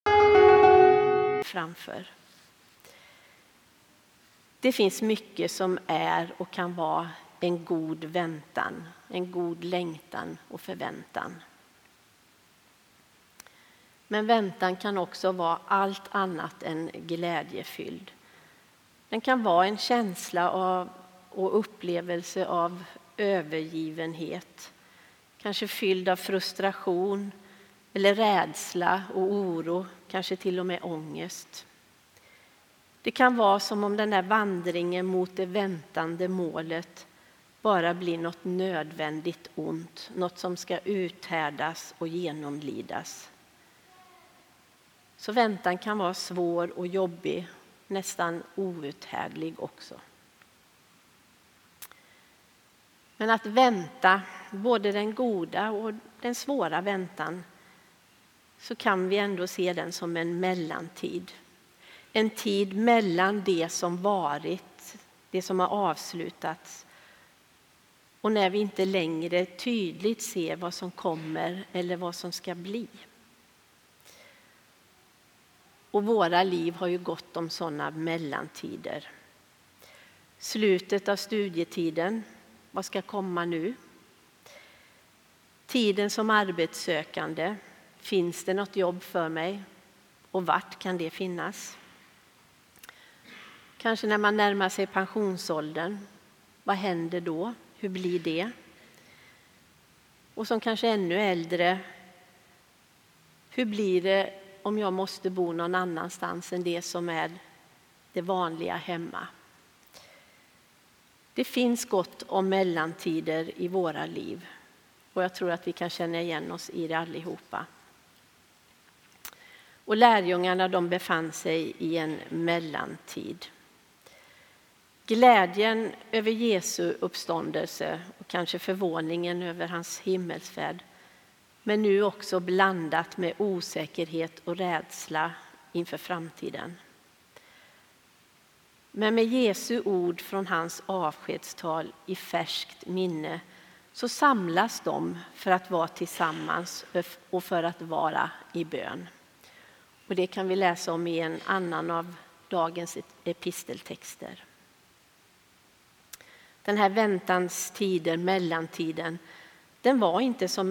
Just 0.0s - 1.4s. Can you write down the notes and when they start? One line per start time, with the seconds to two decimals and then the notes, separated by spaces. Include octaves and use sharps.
0.06 G#4
0.20 G#4
0.35 F#4
0.48 F#4
0.63 F#4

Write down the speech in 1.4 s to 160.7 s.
framför. Det finns mycket som är och kan vara en god väntan, en god längtan och förväntan. Men väntan kan också vara allt annat än glädjefylld. Den kan vara en känsla av, och upplevelse av övergivenhet. Kanske fylld av frustration eller rädsla och oro, kanske till och med ångest. Det kan vara som om den där vandringen mot det väntande målet bara blir något nödvändigt ont, något som ska uthärdas och genomlidas. Så väntan kan vara svår och jobbig, nästan outhärdlig också. Men att vänta, både den goda och den svåra väntan, så kan vi ändå se den som en mellantid. En tid mellan det som varit, det som har avslutats och när vi inte längre tydligt ser vad som kommer eller vad som ska bli. Och våra liv har ju gått om sådana mellantider. Slutet av studietiden, vad ska komma nu? Tiden som arbetssökande, finns det något jobb för mig? Och vart kan det finnas? Kanske när man närmar sig pensionsåldern, vad händer då? Hur blir det? Och som kanske ännu äldre, hur blir det om jag måste bo någon annanstans än det som är det vanliga hemma. Det finns gott om mellantider i våra liv och jag tror att vi kan känna igen oss i det allihopa. Och lärjungarna de befann sig i en mellantid. Glädjen över Jesu uppståndelse och kanske förvåningen över hans himmelsfärd men nu också blandat med osäkerhet och rädsla inför framtiden. Men med Jesu ord från hans avskedstal i färskt minne så samlas de för att vara tillsammans och för att vara i bön. Och det kan vi läsa om i en annan av dagens episteltexter. Den här väntanstiden, mellantiden, den var inte som